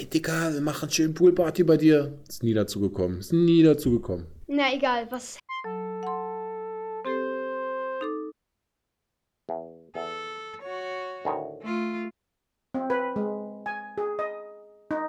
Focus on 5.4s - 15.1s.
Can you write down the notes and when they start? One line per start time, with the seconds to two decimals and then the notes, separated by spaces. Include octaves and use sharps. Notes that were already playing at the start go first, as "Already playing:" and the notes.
5.49 C6
5.64 F#3 A4
6.03 F#5 C6
7.05 C4 G4 A4 C5
8.01 D#4 A4 D6
9.49 E2
9.95 E2 A4
10.62 F#4 C#5
11.25 D2 A2 D#3
11.62 A3 F4
12.74 C4
12.90 B4
13.16 G#3
13.66 G#5
13.98 G#4
14.19 D#5
14.91 D#4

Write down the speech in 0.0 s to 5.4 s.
Dicker, wir machen schön Poolparty bei dir. Ist nie dazu gekommen, ist nie dazu gekommen. Na egal, was